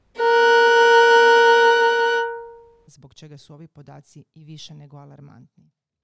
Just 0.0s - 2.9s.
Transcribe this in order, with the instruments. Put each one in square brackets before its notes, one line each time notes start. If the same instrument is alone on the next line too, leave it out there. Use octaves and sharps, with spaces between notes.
[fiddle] A#4 F#6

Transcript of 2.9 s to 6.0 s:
zbog čega su ovi podaci i više nego alarmantni.